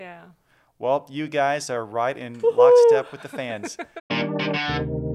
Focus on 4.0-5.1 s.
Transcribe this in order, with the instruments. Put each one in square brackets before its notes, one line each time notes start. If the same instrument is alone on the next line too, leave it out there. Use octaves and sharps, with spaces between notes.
[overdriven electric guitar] A#2 [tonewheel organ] D#3 G3 D4
[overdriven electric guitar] C3
D3
[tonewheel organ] D2 C3 D#3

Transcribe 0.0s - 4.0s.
Yeah. Well, you guys are right in Woo-hoo! lockstep with the fans.